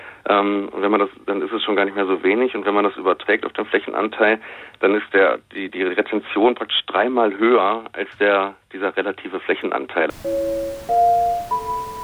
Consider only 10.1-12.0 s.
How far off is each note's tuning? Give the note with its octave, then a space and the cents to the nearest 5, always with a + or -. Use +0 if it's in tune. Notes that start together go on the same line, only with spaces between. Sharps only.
E4 +15 C#5 +0
A#4 +0 D5 +0 F5 +0
A4 +0 B5 +0